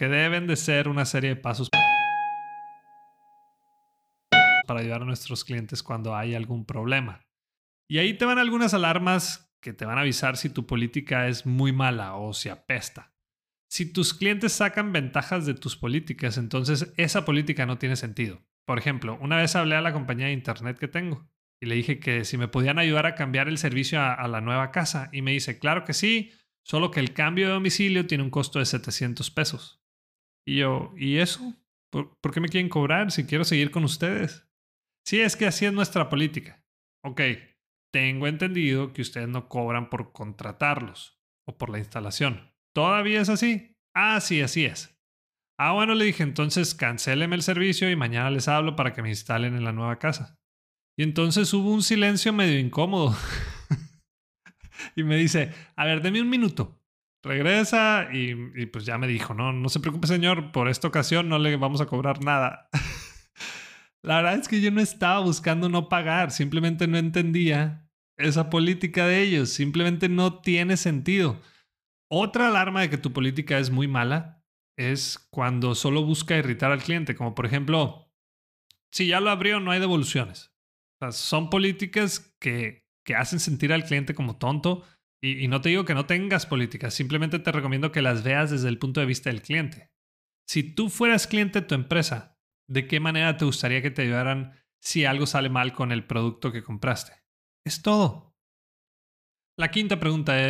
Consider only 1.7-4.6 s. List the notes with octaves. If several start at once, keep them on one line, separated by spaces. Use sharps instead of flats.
G#5
F#5